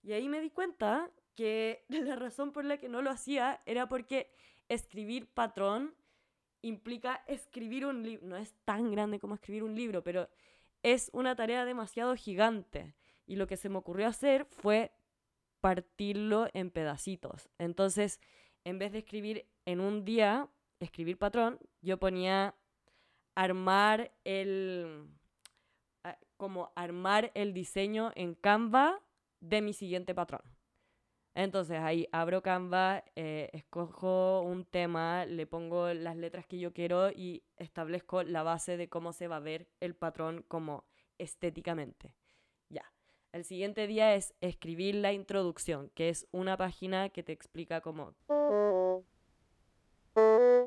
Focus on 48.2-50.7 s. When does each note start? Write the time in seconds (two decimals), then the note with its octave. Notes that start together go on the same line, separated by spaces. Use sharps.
48.30 D4
48.50 G#3
48.71 F#3
50.17 A3
50.38 B3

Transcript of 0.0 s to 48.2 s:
Y ahí me di cuenta que la razón por la que no lo hacía era porque escribir patrón implica escribir un libro. No es tan grande como escribir un libro, pero es una tarea demasiado gigante. Y lo que se me ocurrió hacer fue partirlo en pedacitos. Entonces, en vez de escribir en un día, escribir patrón, yo ponía armar el como armar el diseño en Canva de mi siguiente patrón. Entonces ahí abro Canva, eh, escojo un tema, le pongo las letras que yo quiero y establezco la base de cómo se va a ver el patrón como estéticamente. Ya. El siguiente día es escribir la introducción, que es una página que te explica cómo,